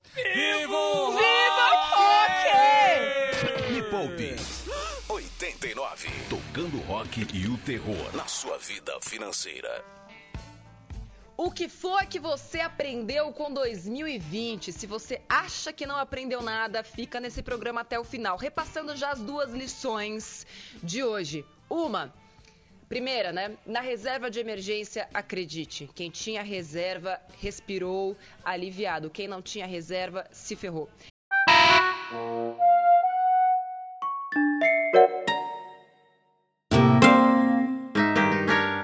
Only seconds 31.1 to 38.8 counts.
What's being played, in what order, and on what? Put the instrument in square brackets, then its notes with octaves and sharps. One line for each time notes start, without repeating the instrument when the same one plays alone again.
[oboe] G5
[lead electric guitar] E4 F4 [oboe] A#5
[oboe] F#4
[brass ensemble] A#2
F5
F#5
[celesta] C#6
D4 A6
E5 C7 C#7
F#4 A#4 C#5 D5 E5 F#5
[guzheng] A#5
[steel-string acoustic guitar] A2 C3 A#3
[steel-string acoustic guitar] A#3 [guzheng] C4 F5
[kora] G#2 D#4 E5
G2 D#3 G4
D#4
C#4 D4 A#4 C#5